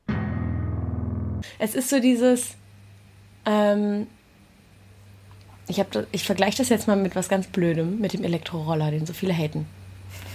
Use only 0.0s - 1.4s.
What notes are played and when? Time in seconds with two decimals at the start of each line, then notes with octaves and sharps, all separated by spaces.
0.09 E2 G#2 B2 G#3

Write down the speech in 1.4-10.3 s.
Es ist so dieses, ähm, ich, hab, ich vergleiche das jetzt mal mit was ganz Blödem, mit dem Elektroroller, den so viele haten.